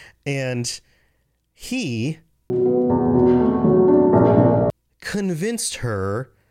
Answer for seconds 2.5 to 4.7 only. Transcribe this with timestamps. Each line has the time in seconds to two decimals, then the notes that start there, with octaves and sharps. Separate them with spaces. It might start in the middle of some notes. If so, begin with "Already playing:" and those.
Already playing: B2 F#3
2.66 B3
2.90 E2
3.14 B2
3.39 A3
3.64 F#3
3.88 D4
4.13 A#1
4.37 A#1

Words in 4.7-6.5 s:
convinced her